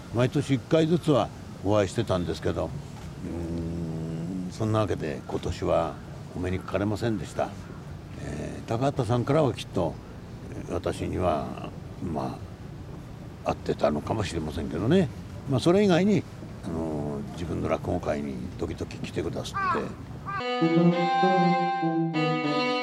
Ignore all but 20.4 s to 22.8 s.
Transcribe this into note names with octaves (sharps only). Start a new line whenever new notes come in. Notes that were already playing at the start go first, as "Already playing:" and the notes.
Already playing: B3
E3
F3
C4
F#3
F3
E3
D#3 B3
D3 B3